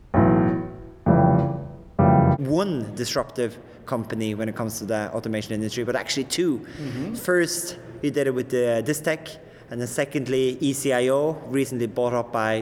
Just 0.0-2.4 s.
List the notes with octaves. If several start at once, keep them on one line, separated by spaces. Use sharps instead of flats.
B1 A2 E3
F1 F2 C#3 E3 G3
F#1 F2 C#3 E3 G3